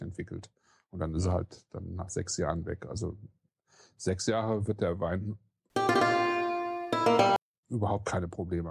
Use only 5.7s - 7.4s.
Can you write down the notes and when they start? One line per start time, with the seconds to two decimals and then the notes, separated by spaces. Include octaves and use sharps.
5.76 G4
5.89 F4
5.95 G4
6.01 F4
6.92 E4
7.06 A#3
7.19 G3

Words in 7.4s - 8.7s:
überhaupt keine Probleme